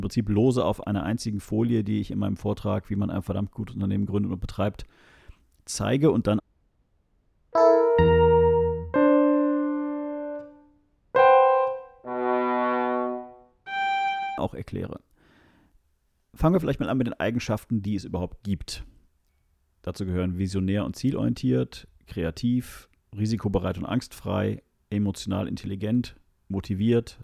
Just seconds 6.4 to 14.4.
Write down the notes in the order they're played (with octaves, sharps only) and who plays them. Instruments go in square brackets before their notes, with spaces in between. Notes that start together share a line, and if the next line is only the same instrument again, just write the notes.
[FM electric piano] E4 A4 [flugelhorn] A#4
[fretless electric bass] E2 [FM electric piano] A#5
[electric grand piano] D4 C5
B4 C5 F#5 G5
[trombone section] B2
[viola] G5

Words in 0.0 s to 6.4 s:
Prinzip lose auf einer einzigen Folie, die ich in meinem Vortrag, wie man ein verdammt gutes Unternehmen gründet und betreibt, zeige und dann